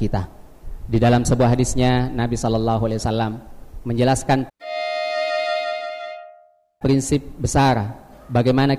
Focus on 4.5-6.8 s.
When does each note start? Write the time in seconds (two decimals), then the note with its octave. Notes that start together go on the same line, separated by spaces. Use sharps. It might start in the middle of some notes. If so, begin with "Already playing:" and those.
4.64 D#5 F5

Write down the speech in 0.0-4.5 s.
kita? Di dalam sebuah hadisnya Nabi Shallallahu Alaihi Wasallam menjelaskan